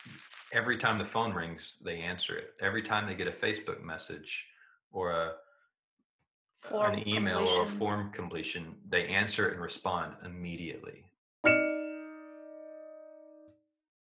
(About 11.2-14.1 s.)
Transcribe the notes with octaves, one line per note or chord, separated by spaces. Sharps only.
D#4 D5 F6 C#7 E7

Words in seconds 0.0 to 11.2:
every time the phone rings, they answer it. Every time they get a Facebook message or a form an email completion. or a form completion, they answer and respond immediately.